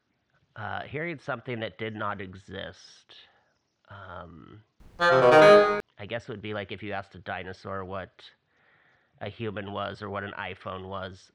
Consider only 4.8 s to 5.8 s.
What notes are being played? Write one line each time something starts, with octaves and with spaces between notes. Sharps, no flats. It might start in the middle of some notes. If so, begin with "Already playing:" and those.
F3
C3
B2
D#3
G#3